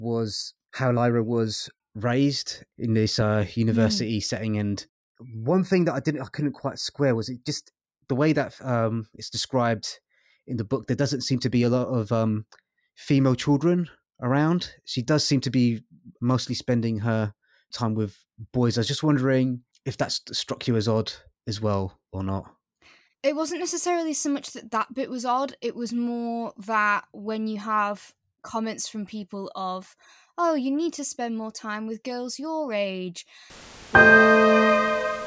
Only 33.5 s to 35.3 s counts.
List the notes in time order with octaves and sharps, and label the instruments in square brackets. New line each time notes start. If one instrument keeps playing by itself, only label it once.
[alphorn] A3 [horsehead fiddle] C5 D#5 [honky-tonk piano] G6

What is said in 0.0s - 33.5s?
was how Lyra was raised in this uh, university setting, and one thing that I didn't, I couldn't quite square was it just the way that um, it's described in the book. There doesn't seem to be a lot of um, female children around. She does seem to be mostly spending her time with boys. I was just wondering if that struck you as odd as well or not. It wasn't necessarily so much that that bit was odd it was more that when you have comments from people of oh you need to spend more time with girls your age